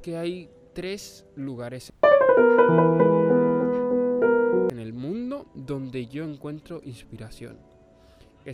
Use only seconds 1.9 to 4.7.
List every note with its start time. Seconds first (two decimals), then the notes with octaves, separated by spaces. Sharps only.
2.03 D5
2.11 C#5
2.21 C5
2.29 B4
2.37 B3 A#4
2.58 B4
2.68 E3
2.78 B4
3.00 G#3 B4
3.30 B3
3.61 B3
3.91 B3
4.22 B3 A#4
4.53 F#3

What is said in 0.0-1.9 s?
que hay tres lugares